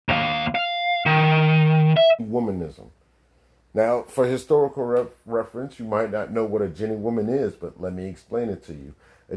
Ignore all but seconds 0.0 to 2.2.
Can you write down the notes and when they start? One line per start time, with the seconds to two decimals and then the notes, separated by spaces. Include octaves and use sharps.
0.09 D#2 F5
0.55 F5
1.06 D#3
1.97 E5